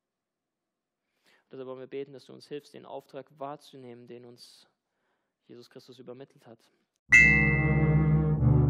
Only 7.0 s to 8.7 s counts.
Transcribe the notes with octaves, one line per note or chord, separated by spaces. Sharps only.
C#2 D#3 B6 C7 E7
D2 B2